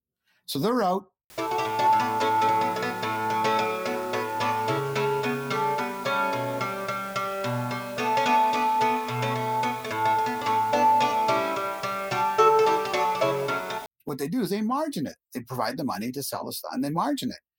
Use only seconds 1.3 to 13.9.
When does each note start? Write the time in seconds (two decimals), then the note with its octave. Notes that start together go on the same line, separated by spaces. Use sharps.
1.38 A2 E4 G4
1.51 F#4
1.58 E4 G4
1.65 A2
1.79 D4 F#4
1.93 A2
2.00 B3 D4
2.20 A2 A3 C#4
2.41 A3 C#4
2.49 F#3
2.61 B3
2.76 A2
2.82 B3
3.03 A2 A3
3.30 F#3
3.44 A3 C#4
3.59 F#3
3.85 A2 B3
4.13 A2 B3
4.40 A2 B3 D4
4.68 C#3 C#4 E4
4.95 C#3 A3 C#4
5.23 C#3 B3
5.50 G3 A3
5.78 G3 B3
6.05 G3 A3 C#4
6.33 B2
6.61 G3
6.88 G3
7.16 G3
7.44 B2
7.71 G3
7.98 A3 B3 D4
8.17 C#4
8.26 A3 B3 D4
8.53 A3 B3 D4
8.81 A3 B3
9.08 B2
9.22 A3 C#4
9.36 A3
9.63 A3 B3
9.85 A3
9.91 A2
10.05 A3
10.18 A2
10.26 B3
10.41 D4
10.46 A2 A3 C#4
10.73 A2 B3 D4
11.01 A3 B3 D4
11.28 G3 C#4 E4
11.56 G3
11.83 G3
12.11 G3 D4 F#4
12.38 D3 F#4 A4
12.59 A4
12.66 G3 E4 G4
12.85 G4
12.94 F#3 D4 F#4
13.15 D4
13.21 C#3 C#4 E4
13.48 F#3 A3 C#4
13.70 A3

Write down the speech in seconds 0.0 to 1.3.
So they're out.